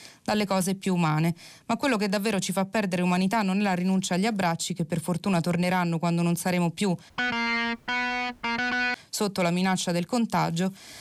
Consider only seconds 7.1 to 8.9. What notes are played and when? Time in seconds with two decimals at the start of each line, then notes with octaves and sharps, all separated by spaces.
7.19 B3
7.32 A#3
7.89 B3
8.44 A#3
8.58 B3
8.72 B3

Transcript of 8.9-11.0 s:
sotto la minaccia del contagio,